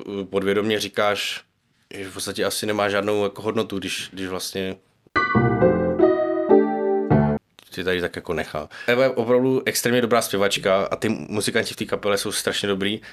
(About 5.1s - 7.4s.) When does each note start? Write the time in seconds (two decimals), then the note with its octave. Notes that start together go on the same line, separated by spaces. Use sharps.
5.16 C#6 D6 F#6 B6
5.35 C2 A#2
5.61 F1 F#3 C5
5.99 E4 F#4 D#5
6.49 A3 D4 G4 A4
7.11 D2 A3